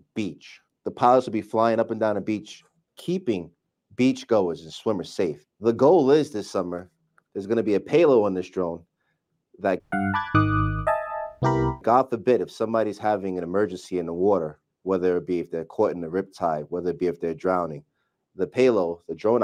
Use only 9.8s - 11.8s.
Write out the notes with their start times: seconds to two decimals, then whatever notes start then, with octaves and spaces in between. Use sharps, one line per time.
9.92 G2 F5 F#5
10.14 A5 B5 D6 F#6 G#6 A6
10.34 G#1 D#3 D6 D#6 F#6
10.87 D#5 E5 G#5 A5
11.42 C2 B3 E4 G4 A#4 B5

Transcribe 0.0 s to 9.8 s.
beach. The pilots will be flying up and down a beach, keeping beachgoers and swimmers safe. The goal is this summer, there's going to be a payload on this drone that,